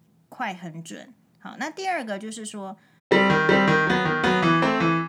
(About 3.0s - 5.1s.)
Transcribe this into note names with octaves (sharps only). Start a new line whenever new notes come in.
G3 C4
D#3
G3 C4
D#3
F#3 B3
D#3
F#3 B3
E3
A3 C4
E3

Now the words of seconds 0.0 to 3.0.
快很准。好，那第二个就是说，